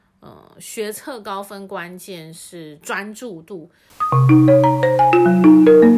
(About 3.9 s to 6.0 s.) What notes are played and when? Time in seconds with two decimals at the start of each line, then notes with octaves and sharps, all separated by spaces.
4.00 D#6
4.12 C3
4.29 D#4
4.48 C#5
4.64 A#5
4.83 C5
4.99 G#5
5.13 F4
5.26 F#3
5.44 D#4
5.67 A#4
5.82 A#3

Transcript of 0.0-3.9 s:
呃，学测高分关键是专注度。